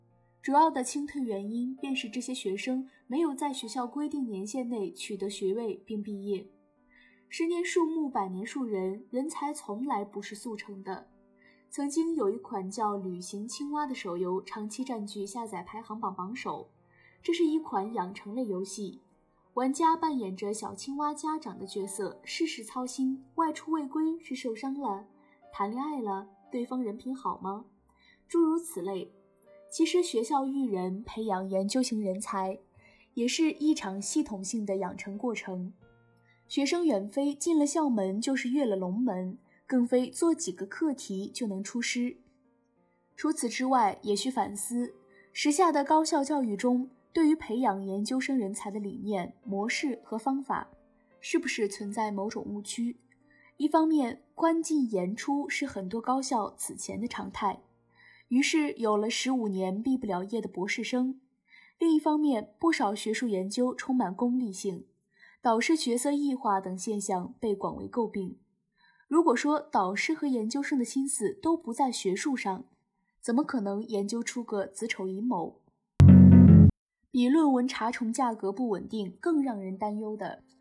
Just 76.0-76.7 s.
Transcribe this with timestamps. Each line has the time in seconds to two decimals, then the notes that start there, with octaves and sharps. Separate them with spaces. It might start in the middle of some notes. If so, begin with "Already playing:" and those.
Already playing: F#2 C#3
76.08 F#3 B3
76.32 F#3 B3
76.48 E3 G#3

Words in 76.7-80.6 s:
比论文查重价格不稳定更让人担忧的